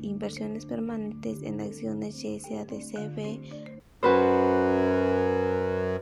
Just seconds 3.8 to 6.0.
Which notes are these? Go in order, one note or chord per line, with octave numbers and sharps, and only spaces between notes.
F#2 F#4 B4 C5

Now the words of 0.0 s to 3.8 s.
inversiones permanentes en acciones YSADCB